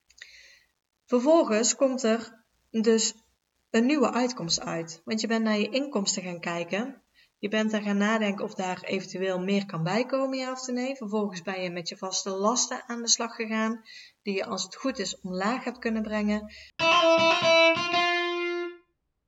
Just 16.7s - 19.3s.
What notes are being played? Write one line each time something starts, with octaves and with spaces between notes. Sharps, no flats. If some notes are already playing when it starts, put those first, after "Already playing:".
E4
F4
E4
E4
F4
E4
F4
F4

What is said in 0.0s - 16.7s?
Vervolgens komt er dus een nieuwe uitkomst uit. Want je bent naar je inkomsten gaan kijken je bent er gaan nadenken of daar eventueel meer kan bijkomen, ja of nee. Vervolgens ben je met je vaste lasten aan de slag gegaan, die je als het goed is omlaag hebt kunnen brengen.